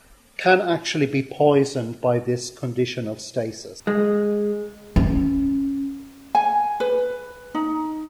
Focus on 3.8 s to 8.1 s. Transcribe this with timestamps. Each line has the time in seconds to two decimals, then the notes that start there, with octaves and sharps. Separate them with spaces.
3.87 G#3
4.96 C#4
6.35 G#5
6.80 B4
7.55 D#4